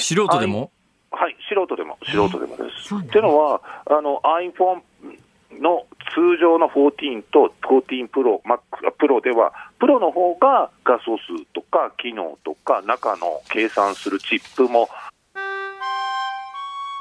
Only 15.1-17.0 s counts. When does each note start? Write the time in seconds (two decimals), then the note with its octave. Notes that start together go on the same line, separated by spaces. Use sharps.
15.36 G4
15.81 G5 C6
16.53 C#6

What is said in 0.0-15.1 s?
素人でも？はい、素人でも、素人でもです。っていうのは、あの iPhone の 通常の14と14 Pro、Max、Pro では、プロの方が画素数とか機能とか、中の計算するチップも